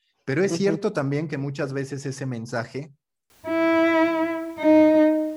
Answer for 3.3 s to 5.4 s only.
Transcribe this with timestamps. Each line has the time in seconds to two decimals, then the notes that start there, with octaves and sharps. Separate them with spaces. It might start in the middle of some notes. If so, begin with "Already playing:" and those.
3.49 E4
4.59 D#4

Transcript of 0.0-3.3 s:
Pero es cierto también que muchas veces ese mensaje